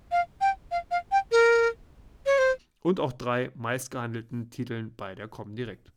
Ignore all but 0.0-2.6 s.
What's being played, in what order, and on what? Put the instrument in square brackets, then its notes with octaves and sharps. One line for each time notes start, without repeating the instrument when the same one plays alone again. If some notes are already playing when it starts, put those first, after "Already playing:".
[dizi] F5
G5
F5
F5
G5
A#4
C#5
C5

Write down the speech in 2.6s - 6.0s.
und auch drei meistgehandelten Titeln bei der Comdirect.